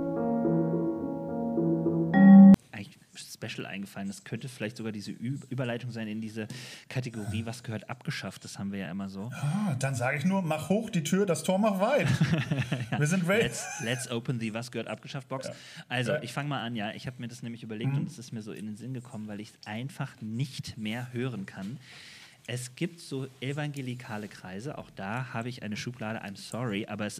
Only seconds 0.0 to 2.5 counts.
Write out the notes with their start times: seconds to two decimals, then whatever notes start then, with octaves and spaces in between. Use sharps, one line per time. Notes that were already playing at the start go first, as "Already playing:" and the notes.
Already playing: E3 C#4
0.16 A#3
0.45 E3
0.73 E3
1.00 C#4
1.28 A#3
1.57 E3
1.86 E3
2.14 G3 C#4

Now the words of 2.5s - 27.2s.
eigentlich Special eingefallen. Das könnte vielleicht sogar diese Ü Überleitung sein in diese Kategorie, was gehört abgeschafft. Das haben wir ja immer so. Ah, dann sage ich nur, mach hoch die Tür, das Tor mach weit. ja. Wir sind ready. Let's, let's, open the was gehört abgeschafft Box. Ja. Also, ja. ich fange mal an, ja. Ich habe mir das nämlich überlegt mhm. und es ist mir so in den Sinn gekommen, weil ich es einfach nicht mehr hören kann. Es gibt so evangelikale Kreise, auch da habe ich eine Schublade, I'm sorry, aber es